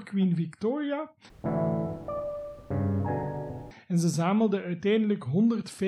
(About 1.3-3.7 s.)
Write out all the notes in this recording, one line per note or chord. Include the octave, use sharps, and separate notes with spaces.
A2 D3 E3 E4 F#4
D5
G2 C#3
B2 D3 G#5 A#5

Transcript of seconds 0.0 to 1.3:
Queen Victoria